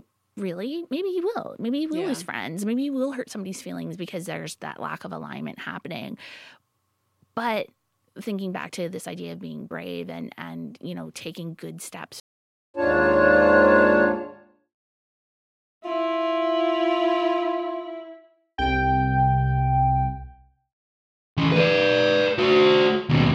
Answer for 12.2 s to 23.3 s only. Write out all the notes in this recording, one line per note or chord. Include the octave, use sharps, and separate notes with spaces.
D#2 G#2 D4 F4 C#5 A5
E4 F4
C2 G5
E3 C#4
B4 D5
F#4 C5
D#2 B2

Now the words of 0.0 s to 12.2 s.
really maybe you will maybe you will Yeah. lose friends maybe you will hurt somebody's feelings because there's that lack of alignment happening but thinking back to this idea of being brave and and you know taking good steps